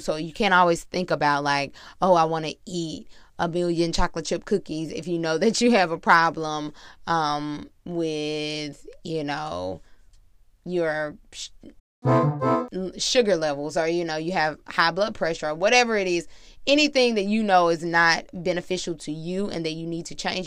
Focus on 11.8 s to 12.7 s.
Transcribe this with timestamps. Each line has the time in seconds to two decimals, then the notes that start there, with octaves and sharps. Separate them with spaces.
12.05 C3 B3 E4 A4 C5
12.23 D3
12.41 C3 B3 E4 A4 C5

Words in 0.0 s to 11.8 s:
So you can't always think about like, oh, I want to eat a million chocolate chip cookies if you know that you have a problem um, with, you know, your sh-